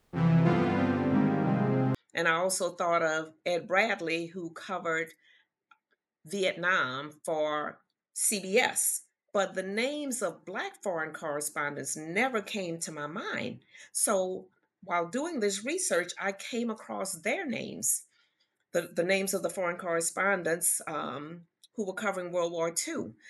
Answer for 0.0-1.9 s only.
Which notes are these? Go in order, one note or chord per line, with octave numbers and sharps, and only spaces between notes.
F2 C3 E3
G2 D3 G3 B3 F4
D3 G3 C4
G#2 D#3 G3 A#3
C3 F3 G#3 C4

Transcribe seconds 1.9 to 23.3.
And I also thought of Ed Bradley, who covered Vietnam for CBS. But the names of Black foreign correspondents never came to my mind. So while doing this research, I came across their names, the, the names of the foreign correspondents um, who were covering World War II.